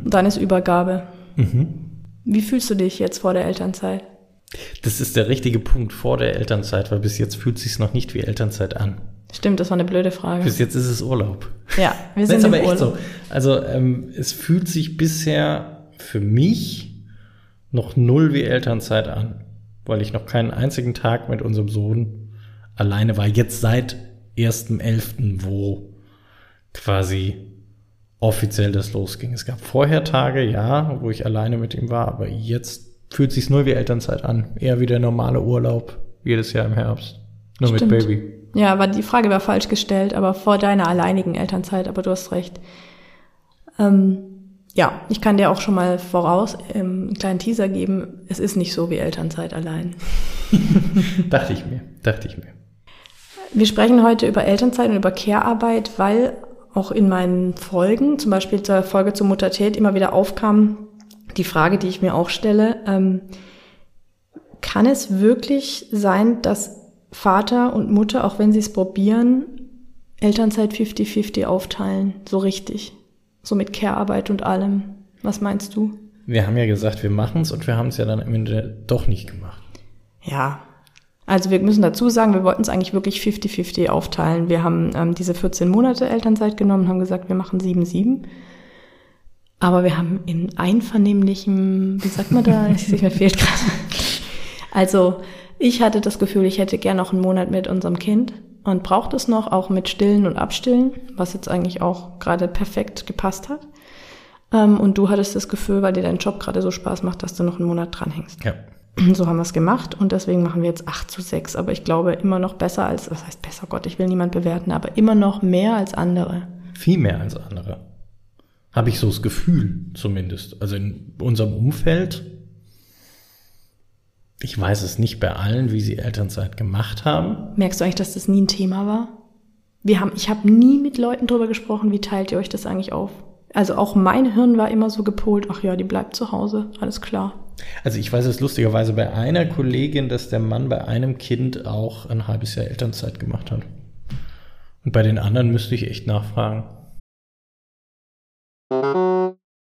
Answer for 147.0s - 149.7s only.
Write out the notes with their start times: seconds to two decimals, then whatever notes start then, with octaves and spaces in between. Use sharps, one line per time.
148.71 C3
148.82 C#3
148.94 F#3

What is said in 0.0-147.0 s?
Und dann ist Übergabe. Mhm. Wie fühlst du dich jetzt vor der Elternzeit? Das ist der richtige Punkt vor der Elternzeit, weil bis jetzt fühlt es sich noch nicht wie Elternzeit an. Stimmt, das war eine blöde Frage. Bis jetzt ist es Urlaub. Ja, wir sind das ist aber echt so. Also ähm, es fühlt sich bisher für mich noch null wie Elternzeit an, weil ich noch keinen einzigen Tag mit unserem Sohn alleine war. Jetzt seit 1.11., wo quasi offiziell das losging. Es gab vorher Tage, ja, wo ich alleine mit ihm war, aber jetzt fühlt sich nur wie Elternzeit an. Eher wie der normale Urlaub jedes Jahr im Herbst. Nur Stimmt. mit Baby. Ja, aber die Frage war falsch gestellt, aber vor deiner alleinigen Elternzeit, aber du hast recht. Ähm, ja, ich kann dir auch schon mal voraus ähm, einen kleinen Teaser geben. Es ist nicht so wie Elternzeit allein. dachte ich mir, dachte ich mir. Wir sprechen heute über Elternzeit und über Care-Arbeit, weil auch in meinen Folgen, zum Beispiel zur Folge zur Muttertät, immer wieder aufkam die Frage, die ich mir auch stelle, ähm, kann es wirklich sein, dass Vater und Mutter, auch wenn sie es probieren, Elternzeit 50-50 aufteilen, so richtig, so mit Care-Arbeit und allem? Was meinst du? Wir haben ja gesagt, wir machen es und wir haben es ja dann am Ende doch nicht gemacht. Ja, also wir müssen dazu sagen, wir wollten es eigentlich wirklich 50-50 aufteilen. Wir haben ähm, diese 14 Monate Elternzeit genommen, haben gesagt, wir machen 7-7. Aber wir haben in einvernehmlichem, wie sagt man da, ich, mir fehlt gerade. Also ich hatte das Gefühl, ich hätte gern noch einen Monat mit unserem Kind und braucht es noch, auch mit Stillen und Abstillen, was jetzt eigentlich auch gerade perfekt gepasst hat. Ähm, und du hattest das Gefühl, weil dir dein Job gerade so Spaß macht, dass du noch einen Monat dranhängst. Ja. So haben wir es gemacht und deswegen machen wir jetzt 8 zu 6. Aber ich glaube immer noch besser als, was heißt besser, Gott, ich will niemand bewerten, aber immer noch mehr als andere. Viel mehr als andere. Habe ich so das Gefühl zumindest. Also in unserem Umfeld Ich weiß es nicht bei allen, wie sie Elternzeit gemacht haben. Merkst du eigentlich, dass das nie ein Thema war? Wir haben, ich habe nie mit Leuten drüber gesprochen, wie teilt ihr euch das eigentlich auf? Also auch mein Hirn war immer so gepolt, ach ja, die bleibt zu Hause, alles klar. Also ich weiß es lustigerweise bei einer Kollegin, dass der Mann bei einem Kind auch ein halbes Jahr Elternzeit gemacht hat. Und bei den anderen müsste ich echt nachfragen.